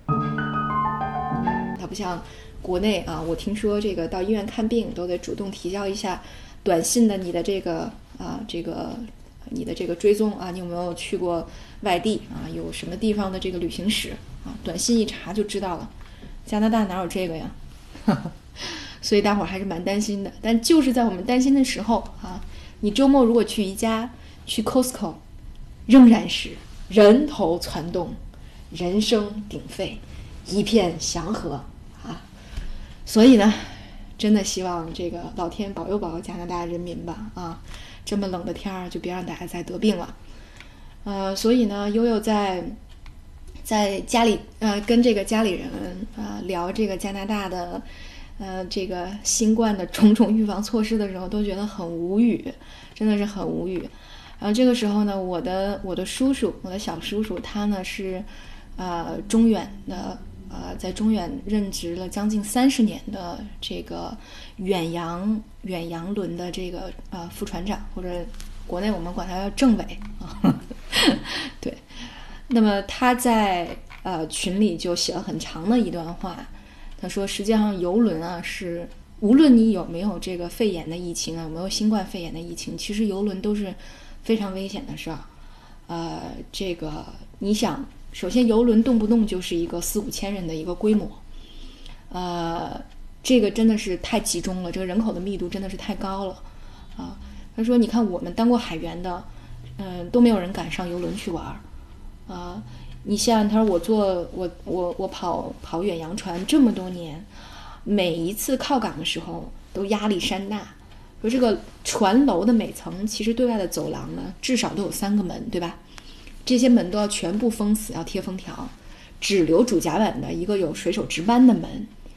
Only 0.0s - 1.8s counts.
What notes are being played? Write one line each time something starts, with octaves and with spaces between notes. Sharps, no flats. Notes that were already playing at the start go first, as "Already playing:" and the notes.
D3 A3 D#6
F#6
D#6
C6
A5
G5
F#5
D3 F#3 A#3 G5
A5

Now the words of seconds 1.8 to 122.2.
他不像国内啊，我听说这个到医院看病都得主动提交一下。短信的你的这个啊，这个你的这个追踪啊，你有没有去过外地啊？有什么地方的这个旅行史啊？短信一查就知道了。加拿大哪有这个呀？所以大伙儿还是蛮担心的。但就是在我们担心的时候啊，你周末如果去宜家、去 Costco，仍然是人头攒动，人声鼎沸，一片祥和啊。所以呢。真的希望这个老天保佑保佑加拿大人民吧啊！这么冷的天儿，就别让大家再得病了。呃，所以呢，悠悠在在家里呃跟这个家里人啊聊这个加拿大的呃这个新冠的种种预防措施的时候，都觉得很无语，真的是很无语。然后这个时候呢，我的我的叔叔，我的小叔叔，他呢是呃中远的。呃，在中远任职了将近三十年的这个远洋远洋轮的这个呃副船长，或者国内我们管他叫政委啊。对，那么他在呃群里就写了很长的一段话，他说：实际上游轮啊是无论你有没有这个肺炎的疫情啊，有没有新冠肺炎的疫情，其实游轮都是非常危险的事儿。呃，这个你想。首先，游轮动不动就是一个四五千人的一个规模，呃，这个真的是太集中了，这个人口的密度真的是太高了，啊，他说，你看我们当过海员的，嗯，都没有人敢上游轮去玩儿，啊，你像他说我坐我我我跑跑远洋船这么多年，每一次靠港的时候都压力山大，说这个船楼的每层其实对外的走廊呢，至少都有三个门，对吧？这些门都要全部封死，要贴封条，只留主甲板的一个有水手值班的门。